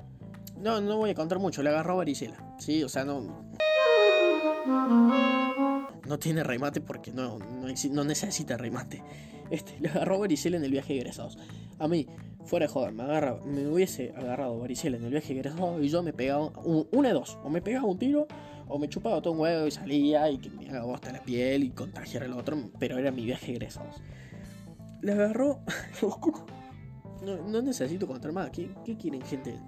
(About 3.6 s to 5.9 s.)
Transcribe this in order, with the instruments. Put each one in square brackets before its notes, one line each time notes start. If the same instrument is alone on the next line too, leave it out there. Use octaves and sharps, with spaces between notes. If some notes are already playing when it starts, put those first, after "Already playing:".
Already playing: [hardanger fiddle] D#5
[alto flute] C5
A#4
G#4
F#4
F4
D#4
D#4
C4
A#3
[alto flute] C4 [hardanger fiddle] C#5
[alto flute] C#4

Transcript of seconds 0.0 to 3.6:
no, no voy a contar mucho, le agarró varicela, ¿sí? O sea, no,